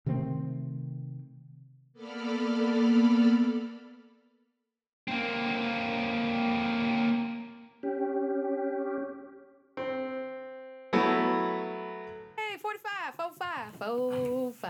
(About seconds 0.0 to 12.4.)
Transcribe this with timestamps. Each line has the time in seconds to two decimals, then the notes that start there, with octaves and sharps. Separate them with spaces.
0.06 C3 D#3 A3 C4
1.93 A#3 B3 A4 D5 B5 F6
5.08 A#3 C4
7.83 C#4 G4
9.77 C4
10.93 F#3 A3 B3 E4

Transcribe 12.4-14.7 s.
45, 45, 45.